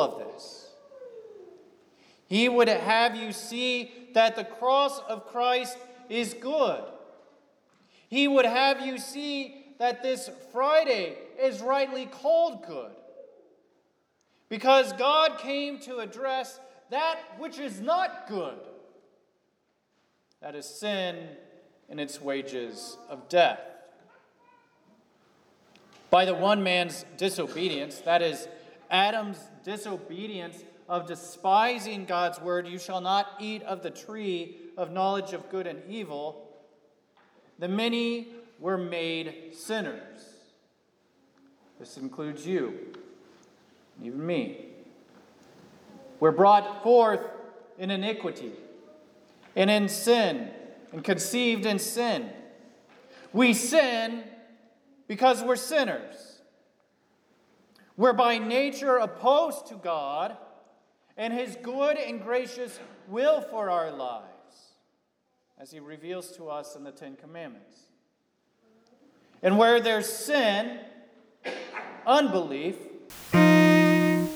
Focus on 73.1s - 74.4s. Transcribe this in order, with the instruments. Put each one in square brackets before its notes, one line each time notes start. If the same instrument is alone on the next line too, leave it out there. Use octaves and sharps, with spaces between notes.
[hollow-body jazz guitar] F3 [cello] D#4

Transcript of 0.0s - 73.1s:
of this. He would have you see that the cross of Christ is good. He would have you see that this Friday is rightly called good. Because God came to address that which is not good. That is sin and its wages of death. By the one man's disobedience, that is, Adam's disobedience of despising God's word, you shall not eat of the tree of knowledge of good and evil, the many were made sinners. This includes you, even me. We're brought forth in iniquity and in sin and conceived in sin. We sin because we're sinners. We're by nature opposed to God and his good and gracious will for our lives, as he reveals to us in the Ten Commandments. And where there's sin, unbelief,